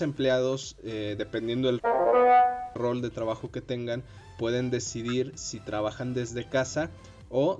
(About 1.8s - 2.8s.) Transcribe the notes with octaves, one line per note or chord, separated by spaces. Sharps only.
A#3
C3
F3
A#2
B3